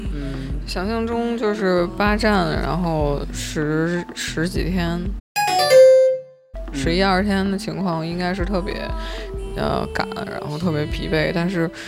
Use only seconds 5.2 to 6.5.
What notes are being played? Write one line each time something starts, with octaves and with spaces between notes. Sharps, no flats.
G#5
F#4
D5
C5